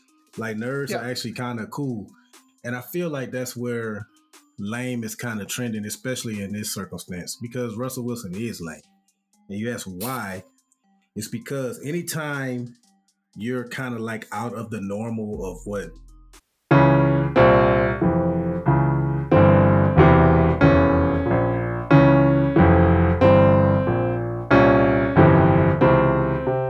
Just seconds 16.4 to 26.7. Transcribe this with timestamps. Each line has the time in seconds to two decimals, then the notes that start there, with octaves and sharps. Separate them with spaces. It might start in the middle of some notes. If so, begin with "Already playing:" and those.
16.71 C#2 C#3 E3 C#4
17.36 C2 A#2 C4
18.01 F1 F2 E3
18.66 C#2 C#3 E3
19.31 G1 G2 E3 C4
19.96 E1 E2 C3 E3
20.61 F1 E2 E3 C#4
21.26 A#1 A#2
21.91 C#2 C#3 E3 C#4
22.56 F1 F2 E3
23.21 G1 G2 E3 C4
23.87 A#1 A#2
24.51 C2 A#2 C#4
25.16 G1 F2 C3 E3
25.81 C#2 C3 E3 C4
26.47 C3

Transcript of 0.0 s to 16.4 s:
Like nerds yeah. are actually kind of cool. And I feel like that's where lame is kind of trending, especially in this circumstance, because Russell Wilson is lame. And you ask why, it's because anytime you're kind of like out of the normal of what